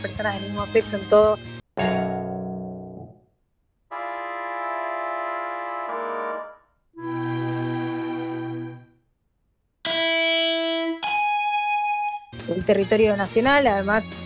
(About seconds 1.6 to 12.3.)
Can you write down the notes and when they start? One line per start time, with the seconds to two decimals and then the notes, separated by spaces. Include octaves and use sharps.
1.77 B1 F#2 C#5 F5 A#5
3.91 E4 F4 G#4 D5 E5
5.88 G#3 A#3 D#4 E4 A#4 D5
6.96 B2 E4 G5
9.86 E4
11.04 G#5